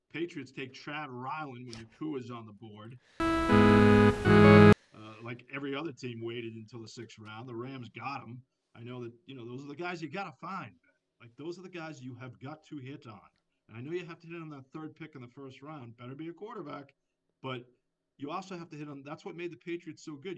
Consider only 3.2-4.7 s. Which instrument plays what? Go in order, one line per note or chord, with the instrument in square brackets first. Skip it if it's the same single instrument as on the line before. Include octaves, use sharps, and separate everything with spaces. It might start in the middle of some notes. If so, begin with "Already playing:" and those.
Already playing: [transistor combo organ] E4
G#2 G#3 B3
G#2 E3 G#3 F#4
C#5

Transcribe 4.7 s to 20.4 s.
Uh, like every other team waited until the sixth round. The Rams got him. I know that, you know, those are the guys you got to find. Like those are the guys you have got to hit on. And I know you have to hit on that third pick in the first round. Better be a quarterback. But you also have to hit on that's what made the Patriots so good.